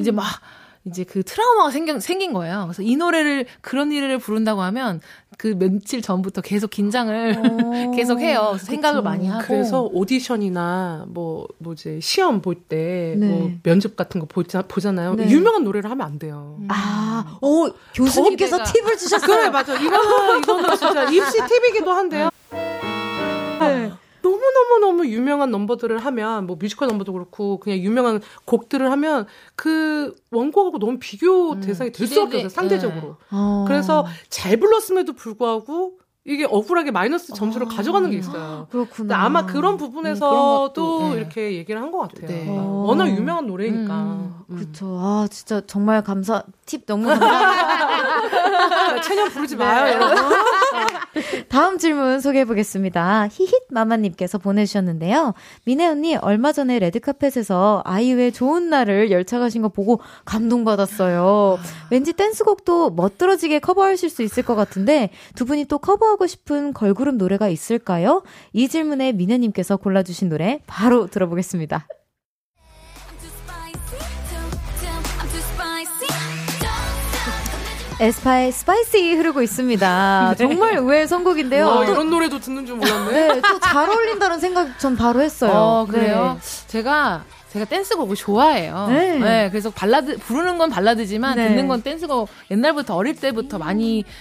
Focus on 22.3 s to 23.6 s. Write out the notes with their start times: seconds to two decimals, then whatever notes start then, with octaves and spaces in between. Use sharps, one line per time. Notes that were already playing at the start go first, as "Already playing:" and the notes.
22.52 G2 E4 A#4 E5
22.82 A2 G#3 C#6 E6
23.16 A1 G3 D4 D#5 F#6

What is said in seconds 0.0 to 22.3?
이제 막 이제 그 트라우마가 생긴, 생긴 거예요. 그래서 이 노래를, 그런 일을 부른다고 하면 그 며칠 전부터 계속 긴장을 어. 계속 해요. 생각을 많이 하고. 그래서 오디션이나 뭐, 뭐지, 시험 볼 때, 네. 뭐, 면접 같은 거 보자, 보잖아요. 네. 유명한 노래를 하면 안 돼요. 아, 오, 교수님께서 팁을 주셨어요. 그래, 맞아. 이거는, 이거는 진짜 입시 팁이기도 한데요.